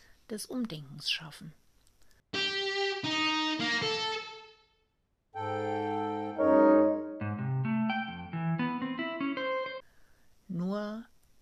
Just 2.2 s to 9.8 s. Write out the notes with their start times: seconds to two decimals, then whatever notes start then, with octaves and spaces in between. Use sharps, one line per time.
2.34 G4
3.04 D#4
3.60 A#3
3.82 A4
5.35 G#2 A4 G5
6.38 F#2 G#3 D#4 A#4 C#5
7.21 G#2
7.38 C3
7.65 A3
7.90 G5
8.08 F2
8.33 E3
8.59 B3
8.82 C4
8.99 E4
9.21 C#4
9.37 C5
9.66 C5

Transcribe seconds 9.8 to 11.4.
Nur